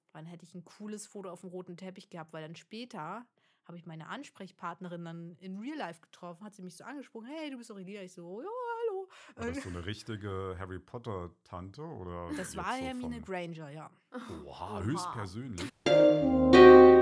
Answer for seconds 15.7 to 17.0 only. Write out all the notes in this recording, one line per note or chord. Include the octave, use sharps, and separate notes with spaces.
D#3 C5 D5 F5
D#2 C4
F#4 G4 D#5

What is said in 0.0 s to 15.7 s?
Dann hätte ich ein cooles Foto auf dem roten Teppich gehabt, weil dann später habe ich meine Ansprechpartnerin dann in Real Life getroffen, hat sie mich so angesprochen, hey, du bist doch Elina. Ich so, ja, hallo. War das so eine richtige Harry Potter-Tante? oder Das war so Hermine von- Granger, ja. Oha, höchstpersönlich.